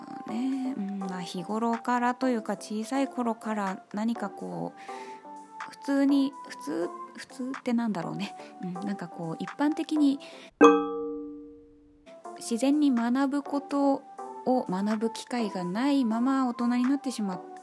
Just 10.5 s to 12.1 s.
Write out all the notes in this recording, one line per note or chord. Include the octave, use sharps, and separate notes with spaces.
D4 A#4 D6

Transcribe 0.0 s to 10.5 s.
ね、うんまあ、日頃からというか小さい頃から何かこう普通に普通普通ってなんだろうね、うん、なんかこう一般的に